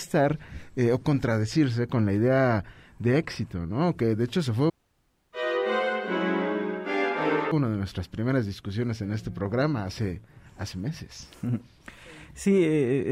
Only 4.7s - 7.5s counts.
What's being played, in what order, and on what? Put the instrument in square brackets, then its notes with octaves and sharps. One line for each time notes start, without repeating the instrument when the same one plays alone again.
[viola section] F4 G4 B4 D#5
A3 C5 F#5
F#3 G#3 C#4 E4 F#4
D#4
B3 D4 G4 F5 G#5
D#3 C4 D4 D#4 A4 A#4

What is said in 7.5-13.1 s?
una de nuestras primeras discusiones en este programa hace, hace meses. Sí, eh,